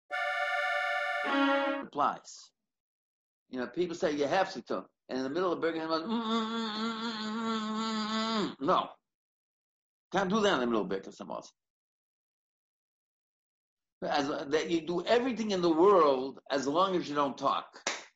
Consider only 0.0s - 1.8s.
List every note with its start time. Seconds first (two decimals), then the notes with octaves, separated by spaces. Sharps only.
0.11 D5 F5 F#5
1.27 C#4 D#4